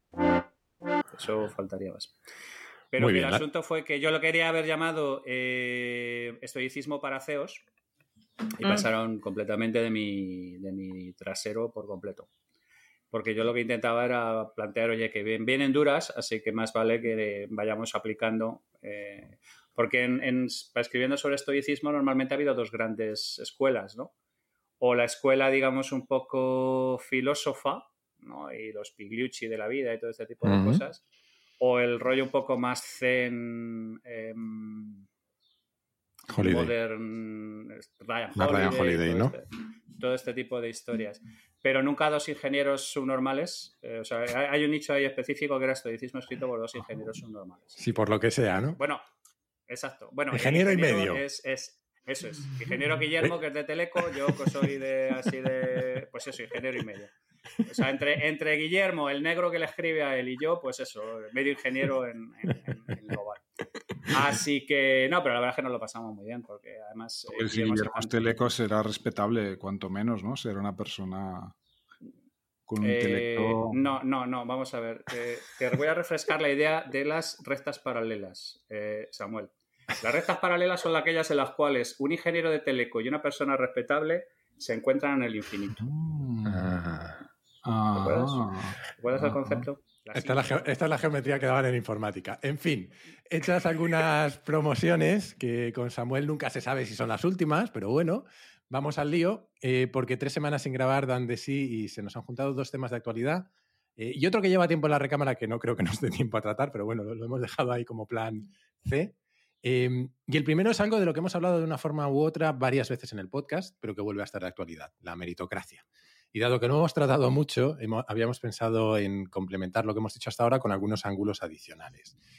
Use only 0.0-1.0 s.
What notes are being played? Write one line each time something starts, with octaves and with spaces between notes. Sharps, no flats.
F2 F3 D4
F3 D4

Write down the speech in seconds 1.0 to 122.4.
Eso faltaría más. Pero bien, el la- asunto fue que yo lo quería haber llamado eh, estoicismo para CEOs y Ah. pasaron completamente de mi, de mi trasero por completo. Porque yo lo que intentaba era plantear, oye, que bien- vienen duras, así que más vale que vayamos aplicando. eh, porque en, en- escribiendo sobre estoicismo normalmente ha habido dos grandes escuelas, ¿no? O la escuela, digamos, un poco filósofa, ¿no? Y los Pigliucci de la vida y todo este tipo de cosas. O el rollo un poco más zen, em, Holiday. modern, Ryan La Ryan Holiday, todo ¿no? este- todo este tipo de historias. Pero nunca dos ingenieros subnormales. eh, o sea, hay un nicho ahí específico que era estoicismo escrito por dos ingenieros subnormales. Sí, por lo que sea, ¿no? Bueno, exacto. Bueno, Ingeniero y medio. Es, es- eso es. Ingeniero Guillermo, que es de Teleco, yo que soy de así de. Pues eso, ingeniero y medio. O sea, entre, entre Guillermo, el negro que le escribe a él y yo, pues eso, medio ingeniero en, en- en- en global. Así que, no, pero la verdad es que nos lo pasamos muy bien, porque además. eh, Pues si Guillermo se Guillermo canta- Teleco será respetable, cuanto menos, ¿no? Será una persona con un Eh, intelecto... no, no, no, vamos a ver. Eh, te voy a refrescar la idea de las rectas paralelas, eh, Samuel. Las rectas paralelas son aquellas en las cuales un ingeniero de teleco y una persona respetable se encuentran en el infinito. Ah. Ah. ¿Recuerdas el Ajá. concepto? La Esta es, la síntesis. ge- esta es la geometría que daban en informática. En fin, hechas algunas promociones que con Samuel nunca se sabe si son las últimas, pero bueno, vamos al lío, eh, porque tres semanas sin grabar dan de sí y se nos han juntado dos temas de actualidad. eh, y otro que lleva tiempo en la recámara que no creo que nos dé tiempo a tratar, pero bueno, lo, lo hemos dejado ahí como plan C. Eh, y el primero es algo de lo que hemos hablado de una forma u otra varias veces en el podcast, pero que vuelve a estar de actualidad, la meritocracia. Y dado que no hemos tratado mucho, habíamos pensado en complementar lo que hemos dicho hasta ahora con algunos ángulos adicionales.